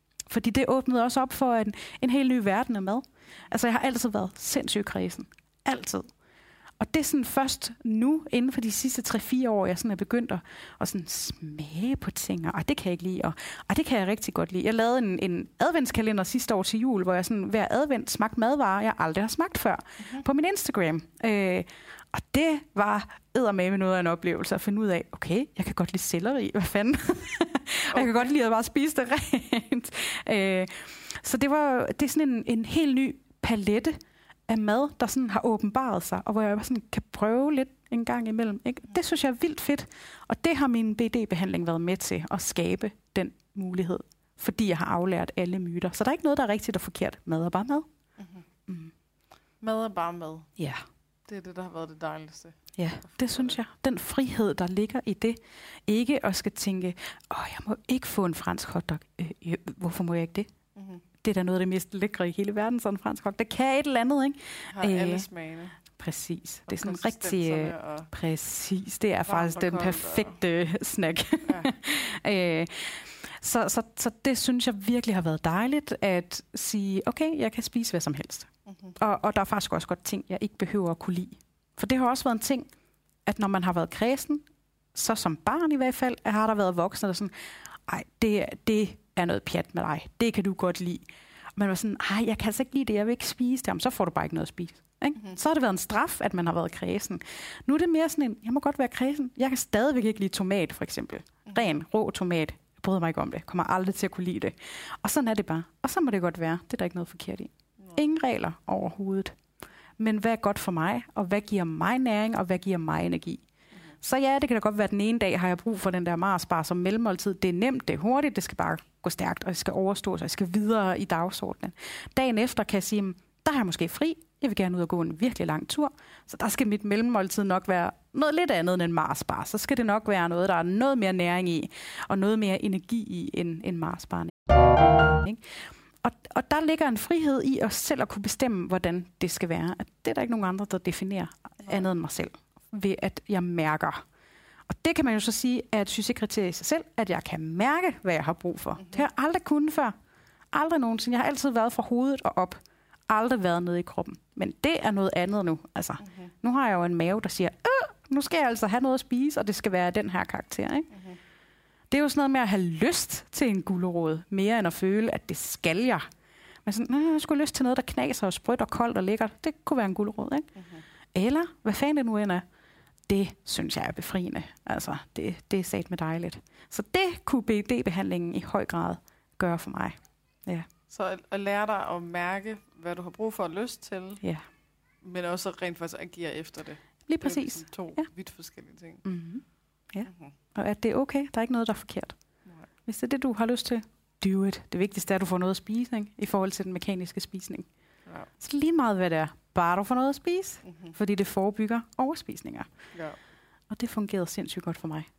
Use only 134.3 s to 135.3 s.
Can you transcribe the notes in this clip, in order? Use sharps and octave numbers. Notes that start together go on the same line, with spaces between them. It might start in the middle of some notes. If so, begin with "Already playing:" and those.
D2 B2 D5 F5
D#3 E4 F5 G5
F6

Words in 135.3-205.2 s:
Ikke? Og, og der ligger en frihed i os selv at kunne bestemme, hvordan det skal være. At det er der ikke nogen andre, der definerer andet end mig selv, ved at jeg mærker. Og det kan man jo så sige er et succeskriterie i sig selv, at jeg kan mærke, hvad jeg har brug for. Mm-hmm. Det har jeg aldrig kunnet før. Aldrig nogensinde. Jeg har altid været fra hovedet og op. Aldrig været nede i kroppen. Men det er noget andet nu. Altså, Mm-hmm. nu har jeg jo en mave, der siger, øh, nu skal jeg altså have noget at spise, og det skal være den her karakter. Ikke? Mm-hmm. Det er jo sådan noget med at have lyst til en gulerod, mere end at føle, at det skal jeg. Men sådan, "Nå, jeg skulle lyst til noget, der knaser og sprødt og koldt og lækkert. Det kunne være en gulerod, ikke? Mm-hmm. Eller, hvad fanden det nu end er, det synes jeg er befriende. Altså, det, det er sat med dejligt. Så det kunne BD-behandlingen i høj grad gøre for mig. Ja, Så at lære dig at mærke, hvad du har brug for og lyst til, ja. men også rent faktisk agere efter det. lige Det er præcis. ligesom to Ja. vidt forskellige ting. Mm-hmm. Ja. Mhm. Og at det er okay. Der er ikke noget, der er forkert. Nej. Hvis det er det, du har lyst til, do it. Det vigtigste er, at du får noget at spise, ikke? i forhold til den mekaniske spisning. Ja. Så lige meget, hvad det er. Bare du får noget at spise, Mm-hmm. fordi det forebygger overspisninger. Ja. Og det fungerede sindssygt godt for mig.